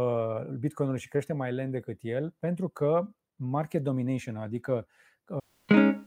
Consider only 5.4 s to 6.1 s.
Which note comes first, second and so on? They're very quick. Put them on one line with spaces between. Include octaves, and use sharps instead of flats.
G#3 D#4 C#4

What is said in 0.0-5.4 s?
Bitcoinului și crește mai lent decât el, pentru că market domination, adică